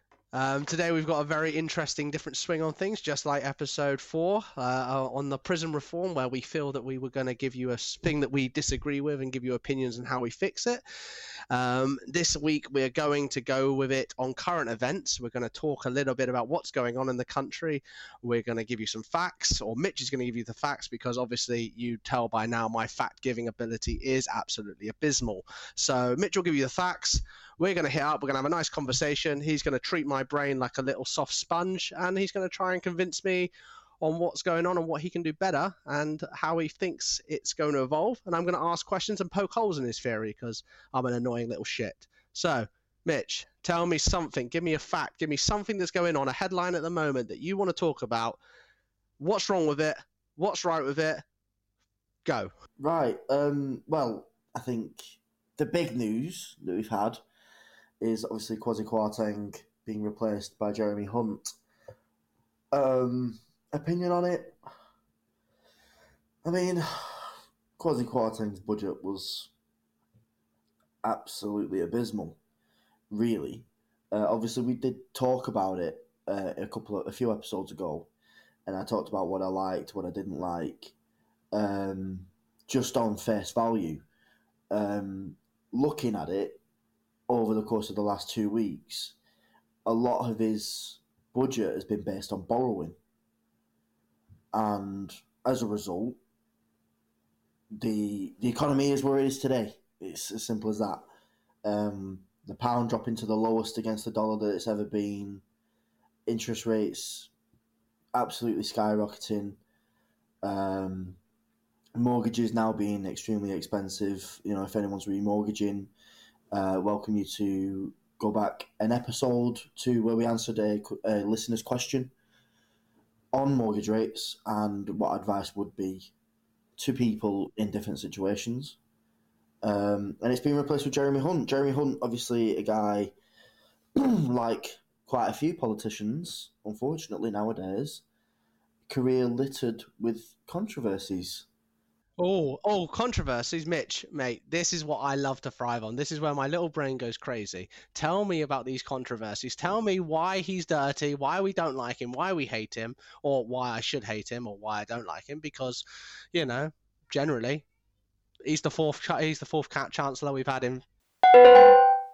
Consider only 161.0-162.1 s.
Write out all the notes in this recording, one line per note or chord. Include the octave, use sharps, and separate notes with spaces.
F#5
B4
C5
G5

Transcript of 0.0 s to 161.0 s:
Um, today we've got a very interesting different swing on things, just like episode four uh, on the prison reform, where we feel that we were going to give you a thing that we disagree with and give you opinions on how we fix it. Um, this week we're going to go with it on current events. We're going to talk a little bit about what's going on in the country. We're going to give you some facts, or Mitch is going to give you the facts because obviously you tell by now my fact giving ability is absolutely abysmal. So Mitch will give you the facts. We're going to hit up. We're going to have a nice conversation. He's going to treat my brain like a little soft sponge, and he's going to try and convince me on what's going on and what he can do better and how he thinks it's going to evolve. And I'm going to ask questions and poke holes in his theory because I'm an annoying little shit. So, Mitch, tell me something. Give me a fact. Give me something that's going on, a headline at the moment that you want to talk about. What's wrong with it? What's right with it? Go. Right. Um, well, I think the big news that we've had is obviously Kwasi Kwarteng being replaced by Jeremy Hunt. Um, opinion on it? I mean, Kwasi Kwarteng's budget was absolutely abysmal, really. Uh, obviously, we did talk about it uh, a couple of a few episodes ago, and I talked about what I liked, what I didn't like, um, just on face value. Um, looking at it, over the course of the last two weeks, a lot of his budget has been based on borrowing. And as a result, the the economy is where it is today. It's as simple as that. Um, the pound dropping to the lowest against the dollar that it's ever been. Interest rates absolutely skyrocketing. Um, mortgages now being extremely expensive. You know, if anyone's remortgaging, uh, welcome you to go back an episode to where we answered a, a listener's question on mortgage rates and what advice would be to people in different situations. Um, and it's been replaced with Jeremy Hunt. Jeremy Hunt, obviously, a guy like quite a few politicians, unfortunately, nowadays, career littered with controversies. Oh, oh, controversies, Mitch, mate. This is what I love to thrive on. This is where my little brain goes crazy. Tell me about these controversies. Tell me why he's dirty, why we don't like him, why we hate him, or why I should hate him, or why I don't like him. Because, you know, generally, he's the fourth. He's the fourth cat chancellor we've had in